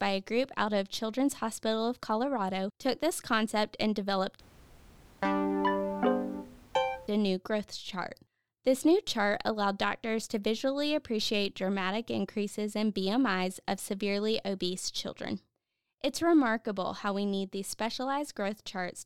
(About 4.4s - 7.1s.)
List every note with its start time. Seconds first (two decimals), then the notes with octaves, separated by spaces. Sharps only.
5.22 G3 D4
5.65 B5 A6
6.03 B3 G#4 C5
6.75 C5 G5 A5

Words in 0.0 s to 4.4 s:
by a group out of Children's Hospital of Colorado took this concept and developed